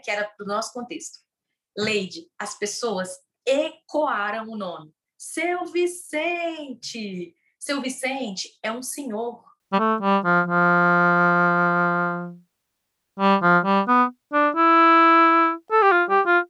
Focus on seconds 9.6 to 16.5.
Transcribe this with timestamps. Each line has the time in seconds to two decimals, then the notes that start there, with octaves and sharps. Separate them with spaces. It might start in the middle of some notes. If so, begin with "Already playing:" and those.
9.73 G3
9.79 A3
10.02 G3
10.25 F3
10.47 F3
13.20 G3
13.42 F3
13.65 G3
13.88 B3
14.33 D4
14.56 E4
15.71 A4
15.82 G4
15.92 F4
16.09 G4
16.26 F4